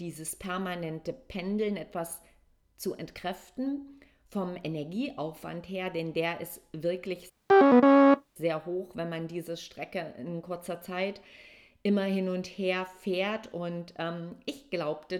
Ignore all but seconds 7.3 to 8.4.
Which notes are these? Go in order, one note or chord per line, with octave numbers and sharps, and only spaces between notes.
G4
C#4
B3
C#4